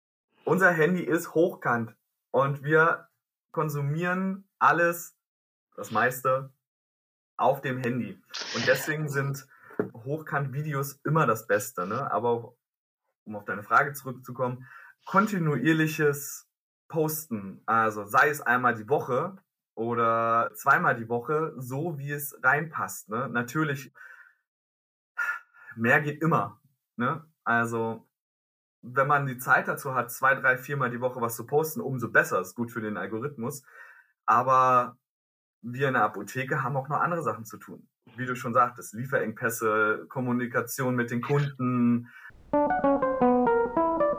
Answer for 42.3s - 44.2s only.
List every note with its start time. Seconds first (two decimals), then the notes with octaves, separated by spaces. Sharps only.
42.53 D4
42.70 F#5
42.84 C#4
43.02 C5
43.22 B3
43.47 A#4
43.77 E4
44.00 D5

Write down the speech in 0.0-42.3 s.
Unser Handy ist hochkant und wir konsumieren alles, das meiste auf dem Handy. Und deswegen sind Hochkant-Videos immer das Beste. Ne? Aber um auf deine Frage zurückzukommen, kontinuierliches Posten, also sei es einmal die Woche oder zweimal die Woche, so wie es reinpasst. Ne? Natürlich, mehr geht immer. Ne? Also wenn man die Zeit dazu hat, zwei, drei, viermal die Woche was zu posten, umso besser. Ist gut für den Algorithmus. Aber wir in der Apotheke haben auch noch andere Sachen zu tun. Wie du schon sagtest, Lieferengpässe, Kommunikation mit den Kunden,